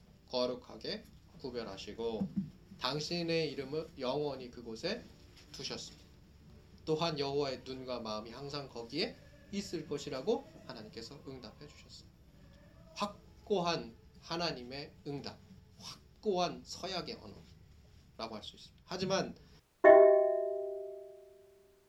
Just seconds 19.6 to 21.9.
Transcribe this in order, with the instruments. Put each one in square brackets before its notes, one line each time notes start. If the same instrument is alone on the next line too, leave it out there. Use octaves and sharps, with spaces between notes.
[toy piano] F#4 G4 D#5 E5 G5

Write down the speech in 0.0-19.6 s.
거룩하게 구별하시고 당신의 이름을 영원히 그곳에 두셨습니다. 또한 여호와의 눈과 마음이 항상 거기에 있을 것이라고 하나님께서 응답해 주셨어요. 확고한 하나님의 응답, 확고한 서약의 언어라고 할 수 있습니다. 하지만